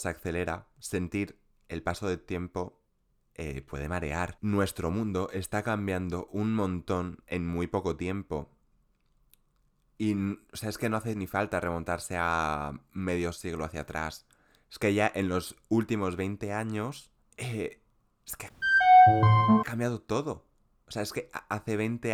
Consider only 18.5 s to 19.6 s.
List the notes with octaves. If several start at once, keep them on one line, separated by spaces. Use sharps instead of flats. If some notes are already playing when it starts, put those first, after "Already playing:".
G6
F#5
A2
C6
A3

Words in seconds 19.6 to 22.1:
cambiado todo. O sea, es que hace 20